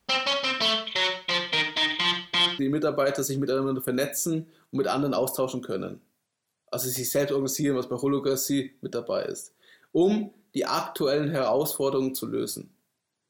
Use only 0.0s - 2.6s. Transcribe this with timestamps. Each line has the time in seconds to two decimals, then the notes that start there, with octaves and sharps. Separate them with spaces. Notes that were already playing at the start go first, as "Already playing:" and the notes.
0.09 C4
0.26 C#4
0.44 C4
0.61 A3
0.96 F#3
1.30 F3
1.53 D#3
1.77 D#3
2.00 F3
2.34 F3